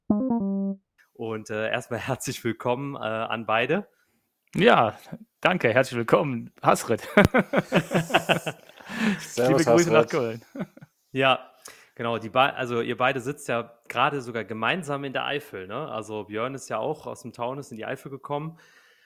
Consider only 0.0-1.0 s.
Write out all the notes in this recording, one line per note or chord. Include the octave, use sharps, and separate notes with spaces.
G#3
C4
A#3
G3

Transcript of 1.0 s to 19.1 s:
Und äh, erstmal herzlich willkommen äh, an beide. Ja, danke, herzlich willkommen, Hasrit. Liebe Grüße nach Köln. Ja, Genau, die also ihr beide sitzt ja gerade sogar gemeinsam in der Eifel, ne? Also Björn ist ja auch aus dem Taunus in die Eifel gekommen.